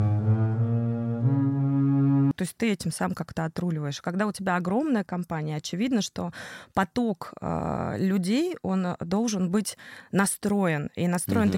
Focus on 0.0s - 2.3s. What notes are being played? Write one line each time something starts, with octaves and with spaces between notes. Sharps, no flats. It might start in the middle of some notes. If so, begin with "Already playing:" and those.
Already playing: G#2
A2
A#2
C#3
C#3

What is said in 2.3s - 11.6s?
То есть ты этим сам как-то отруливаешь. Когда у тебя огромная компания, очевидно, что поток э, людей, он должен быть настроен. И настроен угу.